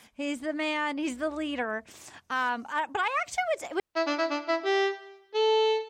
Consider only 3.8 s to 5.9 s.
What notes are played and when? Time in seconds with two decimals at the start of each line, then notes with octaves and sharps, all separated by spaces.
3.96 E4
4.07 D4
4.19 E4
4.31 D4
4.48 E4
4.65 G4
5.35 A4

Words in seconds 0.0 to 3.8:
He's the man. He's the leader. Um, uh, but I actually would.